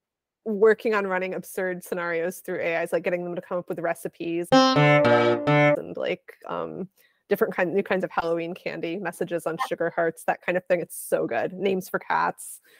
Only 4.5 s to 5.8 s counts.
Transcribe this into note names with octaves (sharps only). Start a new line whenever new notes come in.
C4
D3
A#2
D3